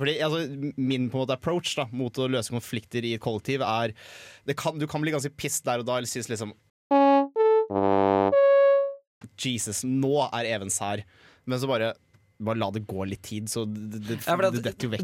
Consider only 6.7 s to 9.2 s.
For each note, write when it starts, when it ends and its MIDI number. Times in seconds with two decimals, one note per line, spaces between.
6.91 7.21 61
7.36 7.60 69
7.71 8.27 43
8.32 8.94 73